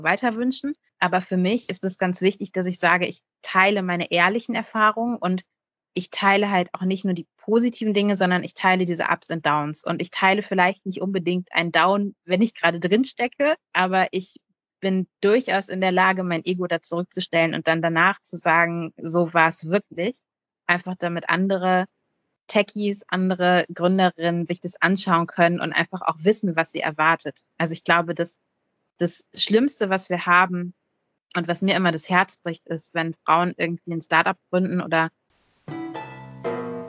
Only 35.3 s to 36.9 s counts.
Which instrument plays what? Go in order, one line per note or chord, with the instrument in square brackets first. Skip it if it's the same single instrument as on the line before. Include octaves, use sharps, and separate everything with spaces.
[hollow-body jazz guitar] D3 E4
C2 E5 A5
[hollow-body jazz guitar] G#2 B2 F3 [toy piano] F#4 A#4 E5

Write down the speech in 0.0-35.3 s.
weiter wünschen. Aber für mich ist es ganz wichtig, dass ich sage, ich teile meine ehrlichen Erfahrungen und ich teile halt auch nicht nur die positiven Dinge, sondern ich teile diese Ups und Downs. Und ich teile vielleicht nicht unbedingt ein Down, wenn ich gerade drin stecke, aber ich bin durchaus in der Lage, mein Ego da zurückzustellen und dann danach zu sagen, so war es wirklich. Einfach damit andere Techies, andere Gründerinnen sich das anschauen können und einfach auch wissen, was sie erwartet. Also ich glaube, dass das Schlimmste, was wir haben und was mir immer das Herz bricht, ist, wenn Frauen irgendwie ein Startup gründen oder